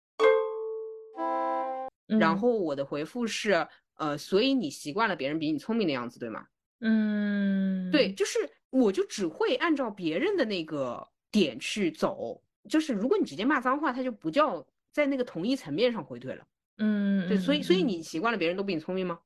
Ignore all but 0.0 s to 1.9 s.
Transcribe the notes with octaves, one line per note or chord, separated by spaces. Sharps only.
A4 C5 A5 C#6
C4 E4